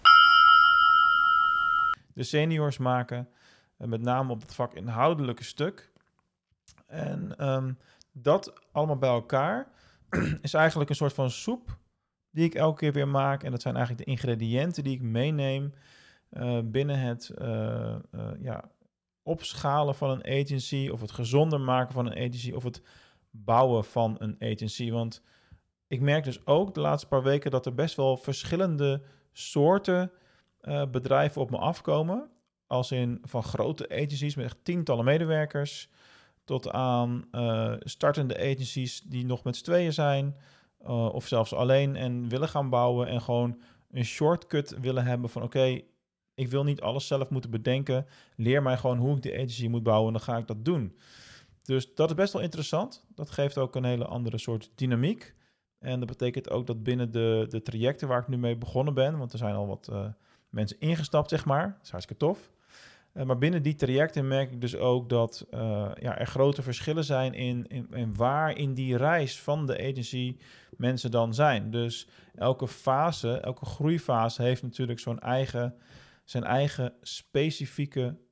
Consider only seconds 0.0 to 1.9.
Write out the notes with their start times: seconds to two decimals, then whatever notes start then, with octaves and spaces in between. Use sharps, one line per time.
0.05 E6 F6